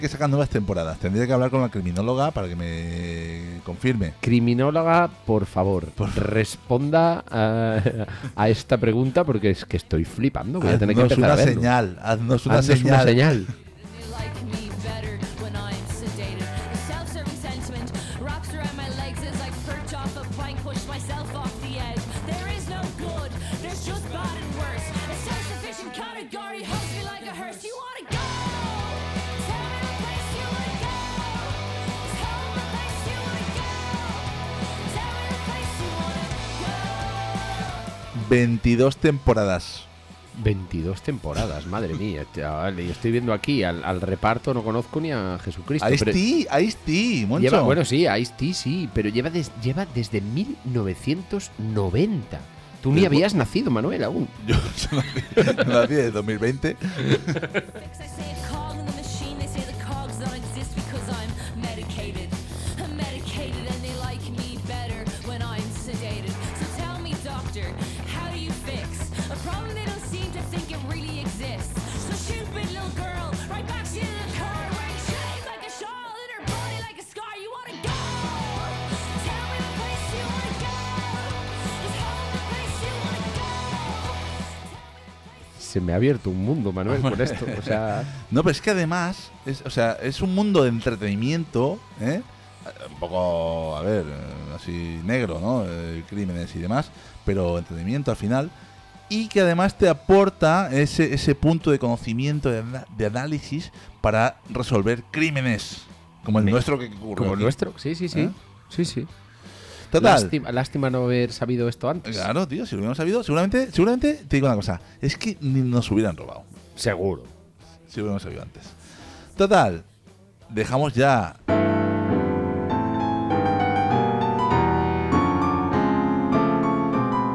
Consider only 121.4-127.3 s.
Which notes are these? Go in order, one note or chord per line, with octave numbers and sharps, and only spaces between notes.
G2 E3 A3 E5
F2 D3 G3 B3
A2 E3 A3 C4 A5
A5
G#5
G2 D#3 G#3 B3 G5
G5
F#5
G5
B2 G3 A#3 G#5
A5
B5
E2 B2 G3 A#5
F#2 D3 F3 C#6
D6
C#3 F3 G#3 C4
C#3 F3 A3 D6
C#6
B2 G#3 C4 D6
B5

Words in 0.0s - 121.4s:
que sacan nuevas temporadas. Tendría que hablar con la criminóloga para que me confirme. Criminóloga, por favor, responda a, a esta pregunta porque es que estoy flipando. Voy a tener que Haznos una a señal. Haznos una Haznos señal. una señal. 22 temporadas. 22 temporadas, madre mía, chaval. Y estoy viendo aquí al, al reparto, no conozco ni a Jesucristo. Ice-T, Ice-T, bueno, sí, Ice-T sí, pero lleva, des- lleva desde 1990. Tú ni habías nacido, Manuel, aún. Yo nací, nací de 2020. Se me ha abierto un mundo, Manuel, con esto. O sea, No, pero es que además, es, o sea, es un mundo de entretenimiento, ¿eh? Un poco, a ver, así negro, ¿no? Eh, crímenes y demás, pero entretenimiento al final. Y que además te aporta ese, ese punto de conocimiento, de, de análisis para resolver crímenes. Como el Me- nuestro que ocurrió como el nuestro. Sí, sí, sí. ¿Eh? Sí, sí. Total. Lástima, lástima no haber sabido esto antes. Claro, tío, si lo hubiéramos sabido, seguramente, seguramente, te digo una cosa, es que ni nos hubieran robado. Seguro. Si lo hubiéramos sabido antes. Total, dejamos ya